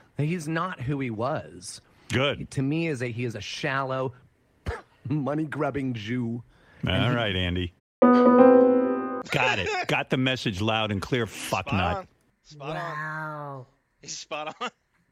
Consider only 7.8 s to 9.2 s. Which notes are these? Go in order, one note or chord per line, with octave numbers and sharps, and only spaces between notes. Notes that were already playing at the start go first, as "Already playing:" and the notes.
B3
B3
C4